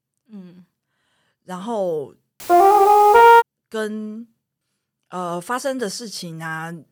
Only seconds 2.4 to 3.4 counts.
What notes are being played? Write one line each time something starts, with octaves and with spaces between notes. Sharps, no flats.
F4
G4
G#4
G4
G#4
A#4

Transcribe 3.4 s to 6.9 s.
跟呃发生的事情啊，